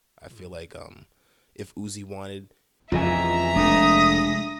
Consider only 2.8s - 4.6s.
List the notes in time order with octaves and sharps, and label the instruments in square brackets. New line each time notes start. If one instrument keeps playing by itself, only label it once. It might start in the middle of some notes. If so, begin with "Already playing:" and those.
[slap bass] F2 C#3 E3 [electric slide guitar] F4 D#5 G#5 [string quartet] E5 A#5
[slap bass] F1 A3 [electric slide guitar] G#3 D4 [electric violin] D#6 A#6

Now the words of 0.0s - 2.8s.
I Mm. feel like um if Uzi wanted